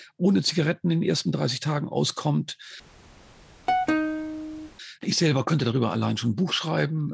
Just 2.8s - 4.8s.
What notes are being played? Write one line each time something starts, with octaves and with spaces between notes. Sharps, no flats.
F#5
D#4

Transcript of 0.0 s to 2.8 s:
ohne Zigaretten in den ersten 30 Tagen auskommt.